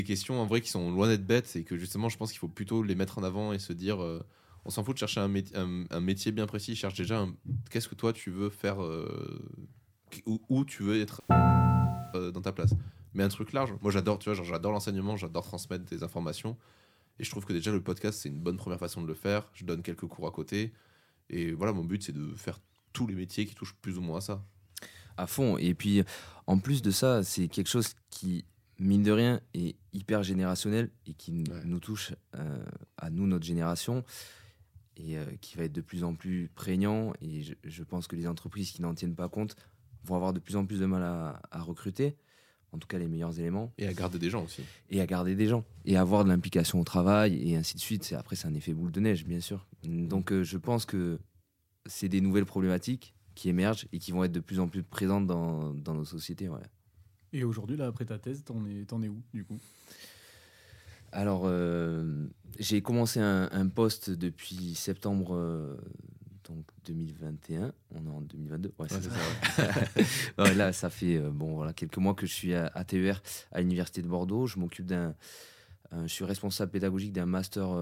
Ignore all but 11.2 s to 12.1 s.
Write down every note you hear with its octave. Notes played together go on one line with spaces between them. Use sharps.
F2 B2 F#3 F5 A5 E6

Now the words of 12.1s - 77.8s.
euh, dans ta place. Mais un truc large, moi j'adore, tu vois, j'adore l'enseignement, j'adore transmettre des informations et je trouve que déjà le podcast c'est une bonne première façon de le faire. Je donne quelques cours à côté et voilà, mon but c'est de faire tous les métiers qui touchent plus ou moins à ça. À fond. Et puis en plus de ça, c'est quelque chose qui mine de rien, est hyper générationnel et qui nous touche euh, à nous, notre génération, et euh, qui va être de plus en plus prégnant. Et je, pense que les entreprises qui n'en tiennent pas compte vont avoir de plus en plus de mal à, recruter, en tout cas les meilleurs éléments. Et à garder des gens aussi. Et à garder des gens. Et avoir de l'implication au travail, et ainsi de suite. Après, c'est un effet boule de neige, bien sûr. Donc euh, je pense que c'est des nouvelles problématiques qui émergent et qui vont être de plus en plus présentes dans, dans nos sociétés. Ouais. Et aujourd'hui, là, après ta thèse, t'en es, es où, du coup? Alors, euh, j'ai commencé un, poste depuis septembre euh, donc 2021. On est en 2022. Ouais, c'est ça. là, ça fait euh, bon, voilà, quelques mois que je suis à, TER à l'Université de Bordeaux. Je m'occupe d'un. je suis responsable pédagogique d'un master